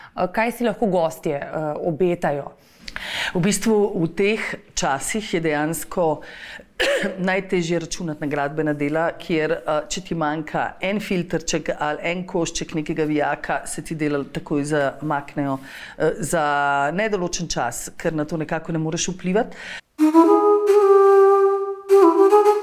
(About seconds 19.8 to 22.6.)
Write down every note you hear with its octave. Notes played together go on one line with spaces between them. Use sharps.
D#4
E4
G#4
G4
G#4
G4
G4
E4
G4
G#4
G#4